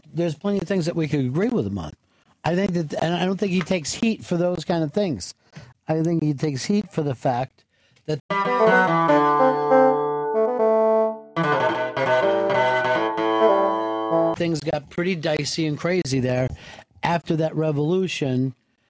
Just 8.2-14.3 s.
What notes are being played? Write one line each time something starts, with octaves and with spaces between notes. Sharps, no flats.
G3
G3 B3
A3
F#3
B3
E3
D3 D4
C4
C4
A3
B3
A3
E3
D3
C3
B2
A2
B2
C3
B2
A2 G3
C3
B2
B2
A2
A2
A3
G3
E3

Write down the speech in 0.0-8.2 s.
there's plenty of things that we could agree with him on. I think that, and I don't think he takes heat for those kind of things. I think he takes heat for the fact that